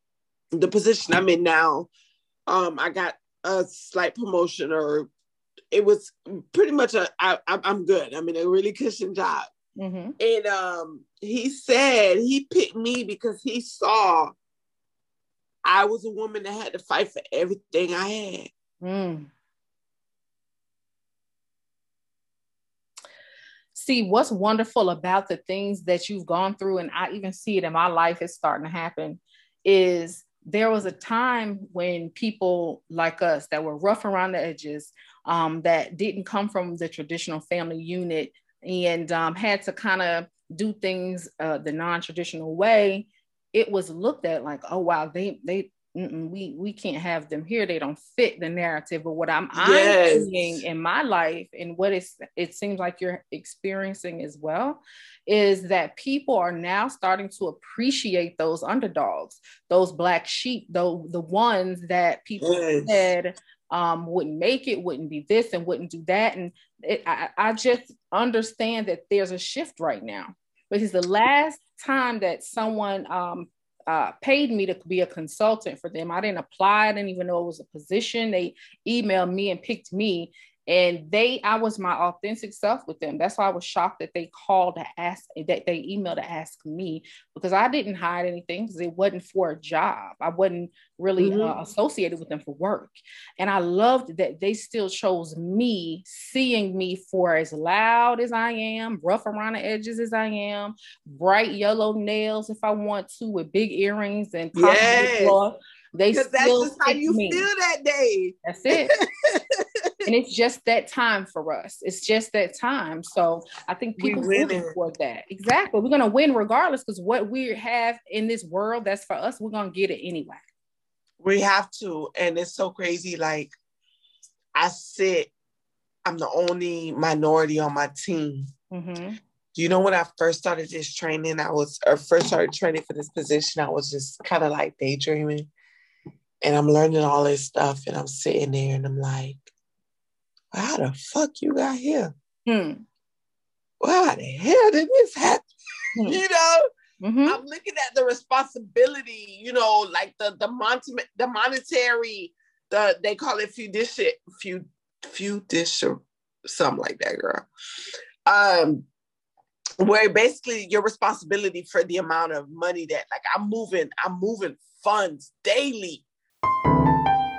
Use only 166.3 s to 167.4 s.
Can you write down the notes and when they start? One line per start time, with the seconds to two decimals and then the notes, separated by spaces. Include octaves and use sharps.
166.43 C6
166.65 E1 D2 C3 E3 B3 B5
166.86 A5
167.06 G5